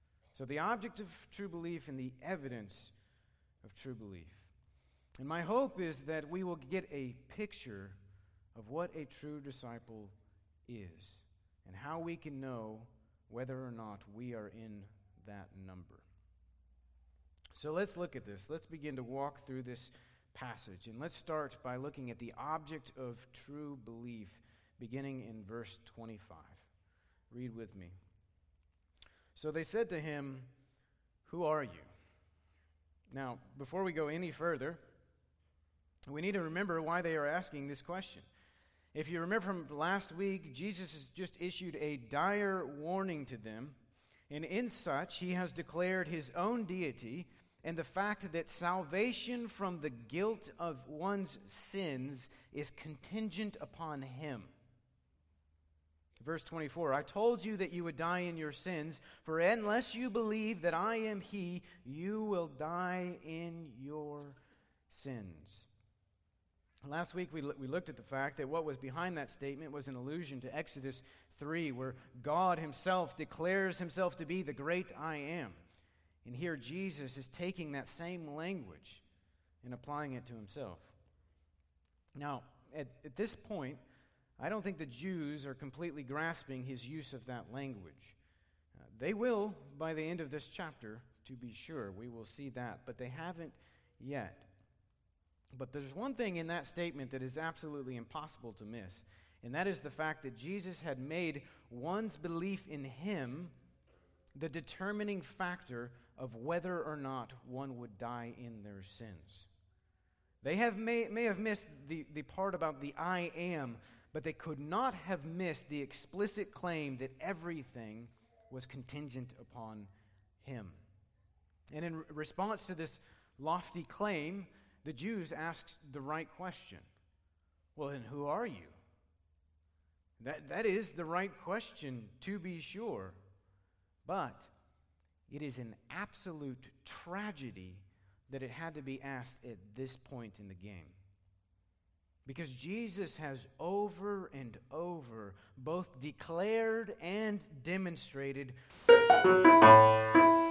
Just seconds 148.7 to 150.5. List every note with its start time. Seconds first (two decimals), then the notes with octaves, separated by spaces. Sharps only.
148.89 A#4
149.10 F#5
149.24 F#3
149.44 E4
149.62 A2
150.15 E4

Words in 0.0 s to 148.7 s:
So, the object of true belief and the evidence of true belief. And my hope is that we will get a picture of what a true disciple is and how we can know whether or not we are in that number. So let's look at this. Let's begin to walk through this passage. And let's start by looking at the object of true belief, beginning in verse 25. Read with me. So they said to him, Who are you? Now, before we go any further, we need to remember why they are asking this question. If you remember from last week, Jesus has just issued a dire warning to them, and in such, he has declared his own deity and the fact that salvation from the guilt of one's sins is contingent upon him. Verse 24 I told you that you would die in your sins, for unless you believe that I am He, you will die in your sins. Last week, we, we looked at the fact that what was behind that statement was an allusion to Exodus 3, where God Himself declares Himself to be the great I am. And here, Jesus is taking that same language and applying it to Himself. Now, at, at this point, I don't think the Jews are completely grasping His use of that language. Uh, they will by the end of this chapter, to be sure. We will see that, but they haven't yet. But there's one thing in that statement that is absolutely impossible to miss, and that is the fact that Jesus had made one's belief in him the determining factor of whether or not one would die in their sins. They have may, may have missed the, the part about the I am, but they could not have missed the explicit claim that everything was contingent upon him. And in response to this lofty claim, the Jews asked the right question. Well, then who are you? That, that is the right question, to be sure. But it is an absolute tragedy that it had to be asked at this point in the game. Because Jesus has over and over both declared and demonstrated